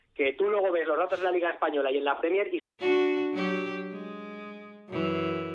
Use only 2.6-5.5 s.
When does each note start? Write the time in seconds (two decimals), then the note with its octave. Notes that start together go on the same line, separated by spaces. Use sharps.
2.80 D4 F#4
3.32 F#3 G4
3.92 G#3
4.89 F#2 E3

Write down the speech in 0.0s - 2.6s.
que tú luego ves los datos de la Liga Española y en la Premier y